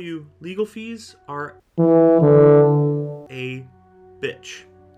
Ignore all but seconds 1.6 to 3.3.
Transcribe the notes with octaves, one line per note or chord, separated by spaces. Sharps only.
E3
D3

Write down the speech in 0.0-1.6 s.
you, legal fees are